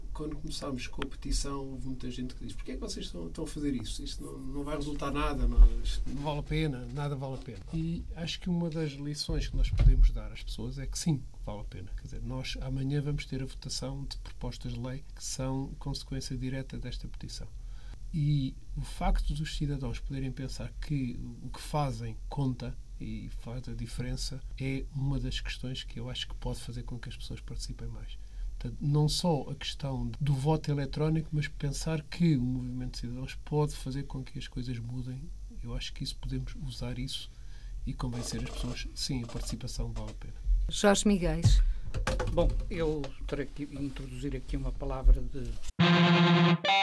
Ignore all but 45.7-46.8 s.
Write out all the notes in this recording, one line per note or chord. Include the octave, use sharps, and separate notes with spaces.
E3 F3
D5 G5